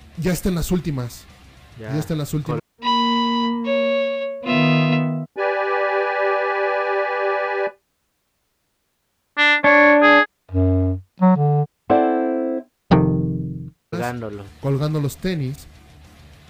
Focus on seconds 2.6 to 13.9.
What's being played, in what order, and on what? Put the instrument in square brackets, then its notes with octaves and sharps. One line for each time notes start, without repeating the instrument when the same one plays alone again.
[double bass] A#3 [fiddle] B5
[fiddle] C#5
[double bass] D#3 B3 [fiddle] F4 E5
[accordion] G4 B4 D5 G#5
[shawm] D4
[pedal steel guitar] D4 [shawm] C#5
[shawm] G#4
[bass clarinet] F#2
F#3
D3
[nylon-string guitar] C4 E4 A4 C5 D5 F#5
[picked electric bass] F1 F2 C3 D#3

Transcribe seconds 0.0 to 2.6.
ya está en las últimas. Ya está en las últimas.